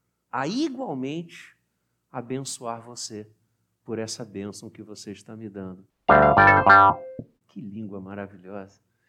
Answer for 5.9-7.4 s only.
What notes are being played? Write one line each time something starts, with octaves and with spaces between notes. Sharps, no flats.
D2 D3 G3 F5
F5
G1 G2 G3 D5
A4
C5
G2 G3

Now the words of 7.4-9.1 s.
Que língua maravilhosa!